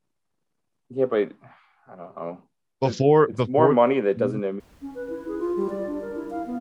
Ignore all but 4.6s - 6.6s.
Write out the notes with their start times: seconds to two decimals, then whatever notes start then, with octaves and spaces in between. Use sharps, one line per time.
4.82 C#4
4.95 B4
5.10 E4
5.28 G#4
5.39 F4
5.57 G3
5.70 D5
5.87 D4
6.02 A#4
6.16 E4
6.30 F5
6.46 B3